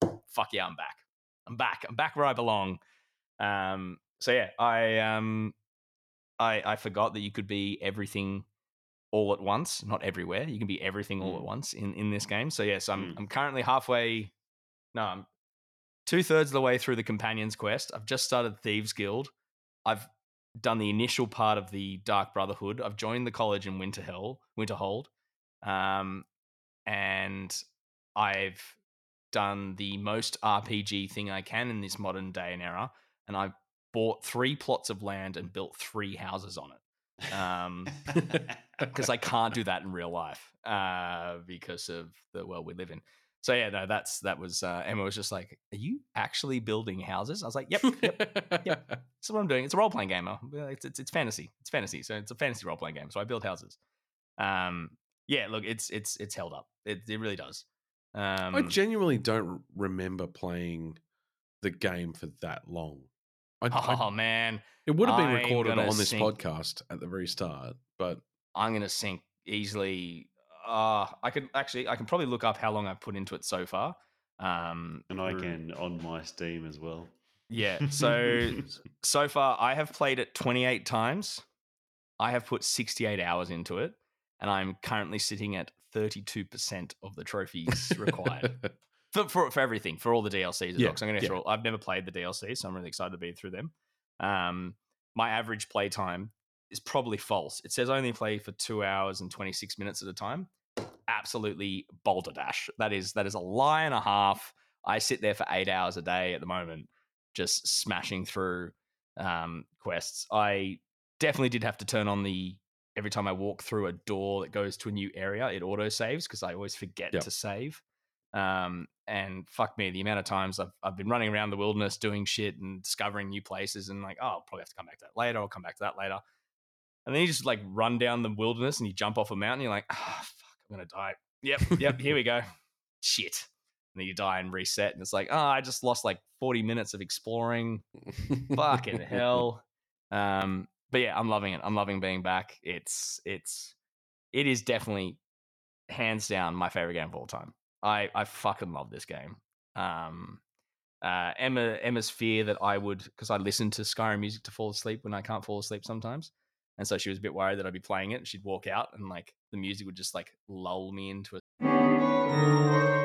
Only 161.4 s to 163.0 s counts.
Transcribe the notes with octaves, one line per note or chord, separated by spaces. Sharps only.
D#3 B3 C#4 D4 G4 G#4
B4 C#5
D3 D#3 A#4 A#6
C5 C#5